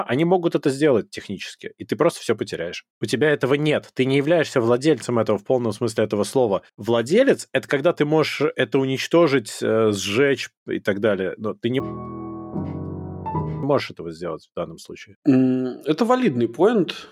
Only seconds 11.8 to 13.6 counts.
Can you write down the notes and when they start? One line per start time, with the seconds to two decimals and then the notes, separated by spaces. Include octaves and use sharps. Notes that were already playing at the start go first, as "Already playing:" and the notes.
Already playing: E2 B2 G#3 C#6
12.52 F#1 F#2 D#3 F#3
13.26 A5
13.34 E1 D#2 D#3 B5